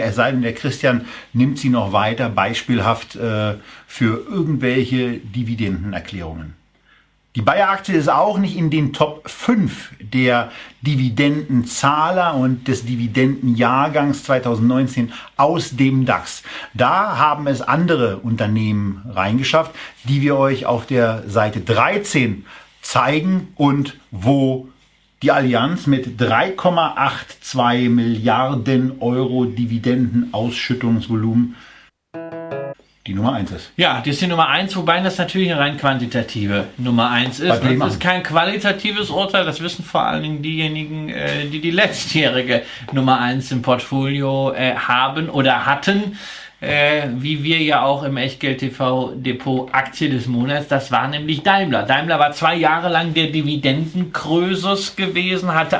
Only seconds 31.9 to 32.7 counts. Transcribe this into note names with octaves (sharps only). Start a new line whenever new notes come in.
E3
E3
C#3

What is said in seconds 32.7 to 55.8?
die Nummer 1 ist. Ja, die ist die Nummer 1, wobei das natürlich eine rein quantitative Nummer 1 ist. Das ist kein qualitatives Urteil, das wissen vor allen Dingen diejenigen, äh, die die letztjährige Nummer 1 im Portfolio äh, haben oder hatten äh, wie wir ja auch im Echtgeld TV Depot Aktie des Monats. Das war nämlich Daimler. Daimler war zwei Jahre lang der Dividendenkrösus gewesen, hatte